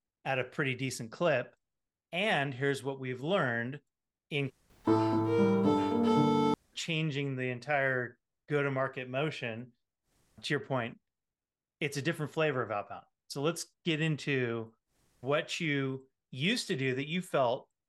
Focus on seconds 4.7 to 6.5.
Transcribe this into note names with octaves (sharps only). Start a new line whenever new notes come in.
A2 A4
A2
A#4
G3
G2 A4
A#3
A4
D3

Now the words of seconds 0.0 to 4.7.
at a pretty decent clip and here's what we've learned in